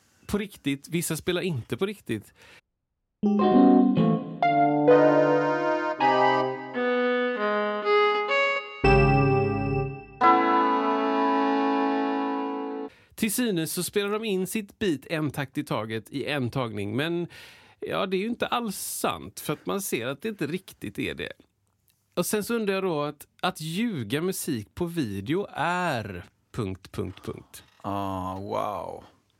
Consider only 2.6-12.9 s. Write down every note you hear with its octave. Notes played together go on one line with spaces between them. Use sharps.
G#3 G4
D#4 F#4 C5
G3 B3 C#4
E3 A3 A#3 C5
D3 F5
D#4 F4 B4 D#5
C3 D#4 G4 G#5 A#5 B5
B3
G#3
G#4
C#5
G#1 C#3 G4 E7
A3 B3 C#4 E4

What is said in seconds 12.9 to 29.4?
Till synes så spelar de in sitt beat en takt i taget i en tagning, men ja, det är ju inte alls sant, för att man ser att det inte riktigt är det. Och sen så undrar jag då att, att ljuga musik på video är... Punkt, punkt, punkt. Ah, wow.